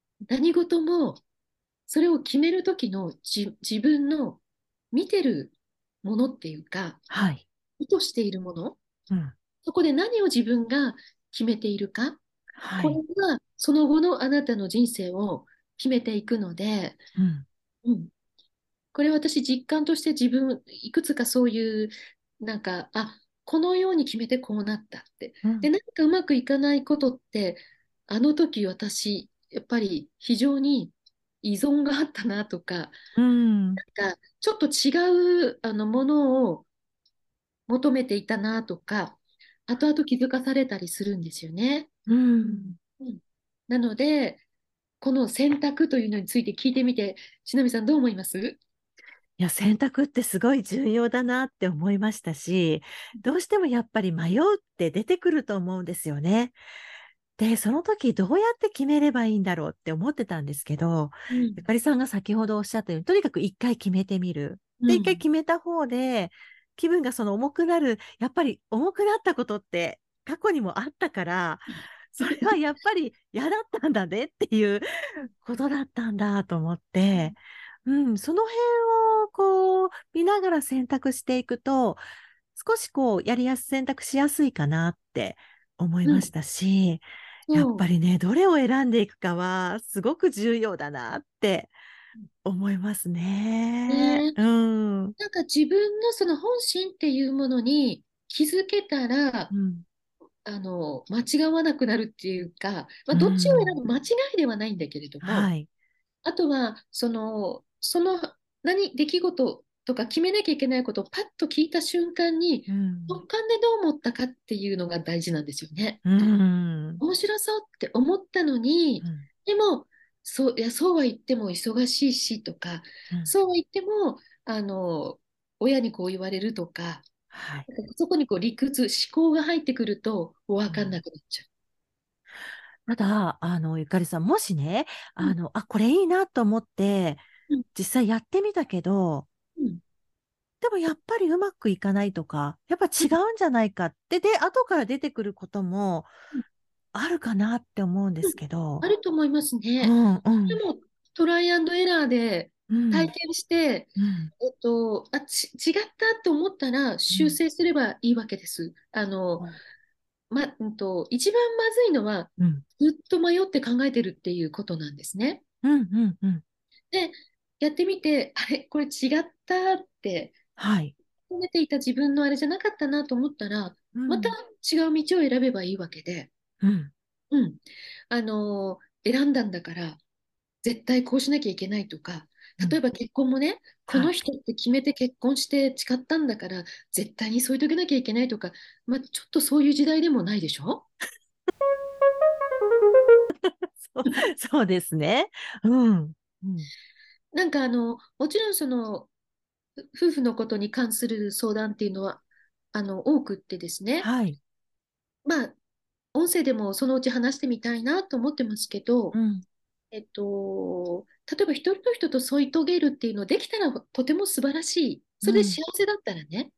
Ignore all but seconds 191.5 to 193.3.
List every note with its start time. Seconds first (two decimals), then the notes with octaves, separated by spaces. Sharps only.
191.61 C#5
192.01 C#5
192.21 D#5
192.41 C#5
192.51 C5
192.61 G#4
192.71 A#4
192.82 G#4
192.94 C5
193.08 A#4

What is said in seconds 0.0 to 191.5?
何事も、それを決めるときのじ自分の見てるものっていうか、はい。意図しているもの、うん。そこで何を自分が決めているか、これはい。がその後のあなたの人生を決めていくので、うん。うん。これ私実感として自分、いくつかそういう、なんか、あ、このように決めてこうなったって。うんで、何かうまくいかないことって、あの時私、やっぱり非常に依存があったなとか、うん。なんかちょっと違うあのものを求めていたなとか、後々気づかされたりするんですよね。うん。なので、この選択というのについて聞いてみて、しのみさんどう思います？いや、選択ってすごい重要だなって思いましたし、どうしてもやっぱり迷うって出てくると思うんですよね。で、その時どうやって決めればいいんだろうって思ってたんですけど、うん。ゆかりさんが先ほどおっしゃったように、とにかく一回決めてみる。で、一回決めた方で、気分がその重くなる、やっぱり重くなったことって過去にもあったから、それはやっぱり嫌だったんだねっていうことだったんだと思って、うん、その辺をこう見ながら選択していくと、少しこうやりやす、選択しやすいかなって思いましたし、やっぱり、りね、どれを選んでいくかはすごく重要だなって思いますね。ねうん。なんか自分のその本心っていうものに気づけたら、うん。あの、間違わなくなるっていうか、まあ、どっちを選ぶ間違いではないんだけれども、はい。あとは、その、その、何、出来事とか決めなきゃいけないことをパッと聞いた瞬間に、うん。直感でどう思ったかっていうのが大事なんですよね。うん。面白そうって思ったのに、でも、そう、いや、そうは言っても忙しいしとか、うんそうは言っても、あの、親にこう言われるとか、はい。そこにこう理屈、思考が入ってくると、わかんなくなっちゃただ、あの、ゆかりさん、もしね、あの、あ、これいいなと思ってうん、実際やってみたけど、う。うん。でもやっぱりうまくいかないとか、やっぱ違うんじゃないかって、で、後から出てくることもうんあるかなって思うんですけど。あると思いますうね。ん、うん。でも、トライアンドエラーでうん、体験して、うんえっと、あ、ち、違ったと思ったら修正すればいいわけです。あのうん、ま、うんと、一番まずいのは、うん、ずっと迷って考えてるっていうことなんですね。うん、うん、うん。やってみて、あれ、これ違ったって、はい。思っていた自分のあれじゃなかったなと思ったら、うんまた違う道を選べばいいわけで、うん、うん。あのー選んだんだから、絶対こうしなきゃいけないとか、例えば結婚もね、この人って決めて結婚して誓ったんだから、絶対に添い遂げなきゃいけないとか、まあ、ちょっとそういう時代でもないでしょ？